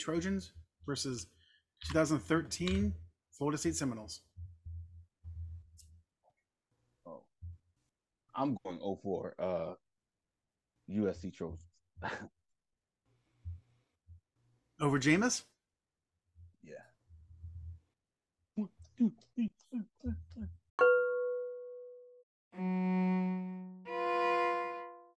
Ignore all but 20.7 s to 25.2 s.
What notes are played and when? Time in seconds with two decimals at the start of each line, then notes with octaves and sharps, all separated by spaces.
20.79 B4 C#6
22.54 F#3
23.89 F4 B4